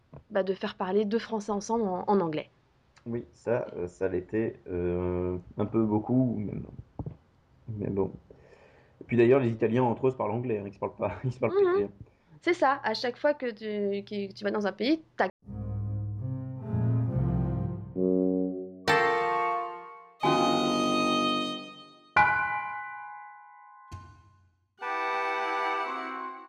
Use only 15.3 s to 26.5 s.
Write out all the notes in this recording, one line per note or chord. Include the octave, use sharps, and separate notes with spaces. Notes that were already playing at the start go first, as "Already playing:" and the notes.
C2 G#2
C3
F2 A#2 G#3 A3
C2 G#2 C3 F3 G3
F#2
F3 G4 A4 A#4 C#6 A#6 C7
G1 D#3 F3 G#3 C#4 F#4 D#5 G#5
G#5 B5 C6 F#6 B6 D7
E4 G4 B4 F#5 G5 A5
C4 F#4